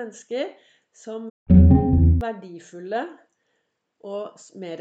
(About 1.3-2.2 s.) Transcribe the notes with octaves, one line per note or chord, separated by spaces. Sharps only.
E2 F#3
C#3 C4
E2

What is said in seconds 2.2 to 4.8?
verdifulle og med